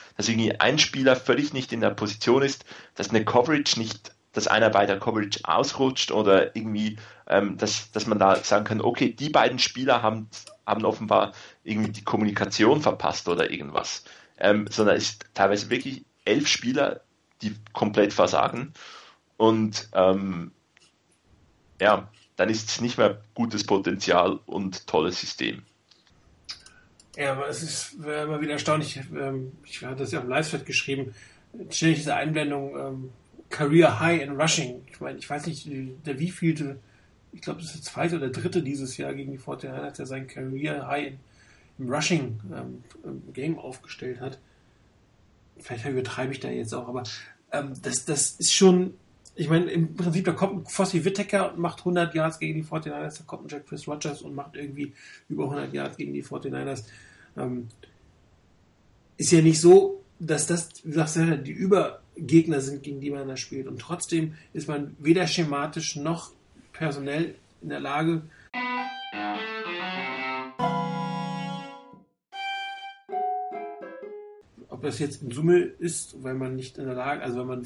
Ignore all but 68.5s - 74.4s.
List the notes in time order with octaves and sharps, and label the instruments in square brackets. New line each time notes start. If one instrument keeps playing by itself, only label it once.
[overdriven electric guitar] B3
G5
G#2
A3
F3
F#3
C3
C3
[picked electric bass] D#3 F#3 D4 [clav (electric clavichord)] B3 [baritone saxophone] C#4 [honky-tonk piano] F5 B5
[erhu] G5
[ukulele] G4 G#4 F#5
E4 G#4 F5 G5
E4 C5 C#5
G#4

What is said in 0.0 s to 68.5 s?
dass irgendwie ein Spieler völlig nicht in der Position ist, dass eine Coverage nicht, dass einer bei der Coverage ausrutscht oder irgendwie, ähm, dass, dass man da sagen kann, okay, die beiden Spieler haben haben offenbar irgendwie die Kommunikation verpasst oder irgendwas. Ähm, sondern es ist teilweise wirklich elf Spieler, die komplett versagen. Und ähm, ja, dann ist es nicht mehr gutes Potenzial und tolles System. Ja, aber es ist immer wieder erstaunlich. Ähm, ich hatte das ja am Livestream geschrieben. Ständig diese Einblendung ähm, Career High in Rushing. Ich meine, ich weiß nicht, der wievielte ich glaube, das ist der zweite oder dritte dieses Jahr gegen die 49ers, der sein Career High im Rushing ähm, Game aufgestellt hat. Vielleicht übertreibe ich da jetzt auch, aber ähm, das, das ist schon, ich meine, im Prinzip, da kommt ein Fossi Whittaker und macht 100 Yards gegen die 49ers, da kommt ein Jack Chris Rogers und macht irgendwie über 100 Yards gegen die 49ers. Ähm, ist ja nicht so, dass das, wie du sagst, die Übergegner sind, gegen die man da spielt. Und trotzdem ist man weder schematisch noch personell in der Lage,